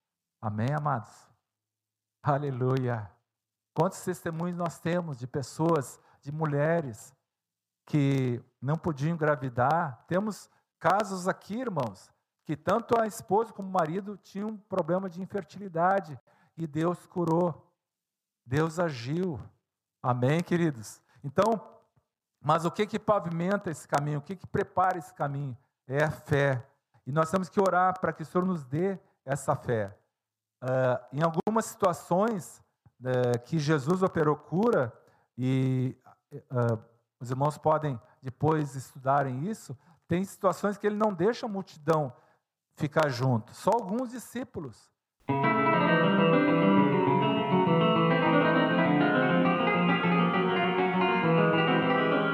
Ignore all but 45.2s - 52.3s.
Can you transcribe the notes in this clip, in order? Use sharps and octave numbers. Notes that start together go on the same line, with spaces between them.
C#3
A3 E4
C#3
E4
F3 D#4
D4
E3 D#4
G3
E3
C4 D4
E3
G3
C#3
F#3
C#3
A3
C#3
F#3
E3
A3
E3
C4 E4
D#4
E3
D4
A3 D#4
C4 D#4
F3
E4
D3
G#3 F4
C4
F#4
F3
F3 G4
A#3
G#4
F3
C#4 G4
F3 A4
G#4
A#3
F#3 G4
A#3
F4
F#3
C#4 F#4
F#3
F4
A#3
E3
G#3
E3
G4
C4 F#4
E3
G4
G#3
C#4